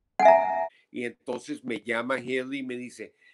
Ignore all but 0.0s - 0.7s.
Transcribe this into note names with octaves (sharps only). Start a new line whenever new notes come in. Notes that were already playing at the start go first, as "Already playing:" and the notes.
E5 F#5 G#5 A#5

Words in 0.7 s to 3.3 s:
Y entonces me llama Haley y me dice,